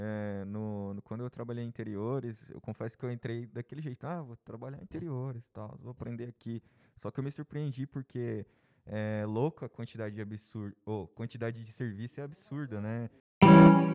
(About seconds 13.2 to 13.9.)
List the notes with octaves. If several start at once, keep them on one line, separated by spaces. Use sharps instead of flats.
E3 G3 C#4